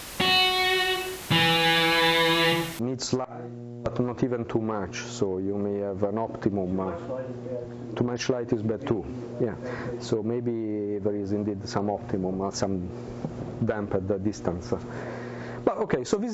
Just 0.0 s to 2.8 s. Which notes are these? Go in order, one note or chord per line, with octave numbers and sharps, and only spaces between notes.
F#4
E3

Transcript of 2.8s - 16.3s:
needs light, but not even too much. So you may have an optimum. Uh, too much light is bad too. Yeah. So maybe there is indeed some optimum, uh, some the distance. But okay, so this